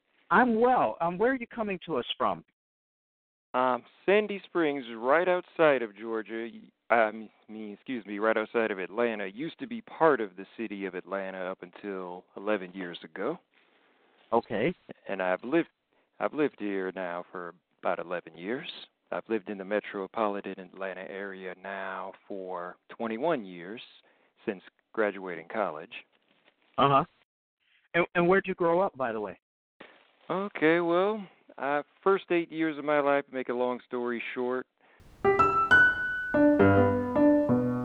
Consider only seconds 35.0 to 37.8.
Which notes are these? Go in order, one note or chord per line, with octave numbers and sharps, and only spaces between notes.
G4
E6
F#6
D4
G2
B3
D4
B2